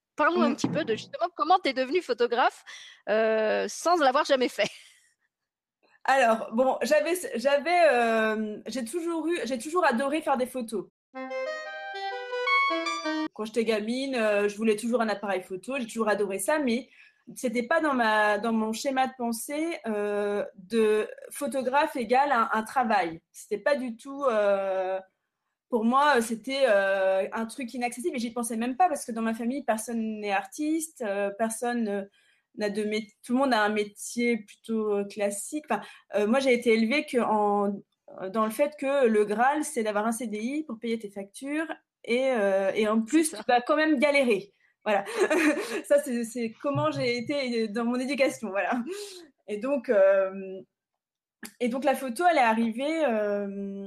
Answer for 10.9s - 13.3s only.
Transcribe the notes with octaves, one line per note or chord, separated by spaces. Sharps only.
C4
C5
D#5
G5
G4
B4
B4
C#6
E4
D6
D#4